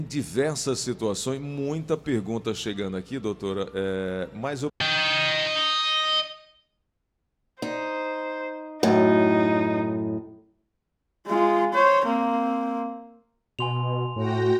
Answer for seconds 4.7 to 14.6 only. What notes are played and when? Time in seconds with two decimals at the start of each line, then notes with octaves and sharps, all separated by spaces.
4.81 D#5 G5
7.62 D#4 C5
8.83 F#2 A2 D#4
11.27 G#3 F4
11.73 C5 C#5
12.05 A#3 C4
13.59 B2 G#5 C6 F7
14.16 A2 F#4 G5 A#6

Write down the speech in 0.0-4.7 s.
diversas situações, muita pergunta chegando aqui, doutora, é, mas eu